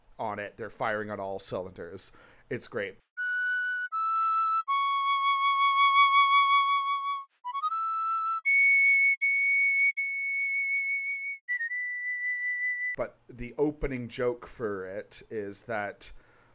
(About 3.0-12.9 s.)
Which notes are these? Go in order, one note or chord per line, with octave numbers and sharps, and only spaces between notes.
F#6
E6
C#6
B5
C#6
D#6
E6
C#7
C#7
C#7
B6
A#6
B6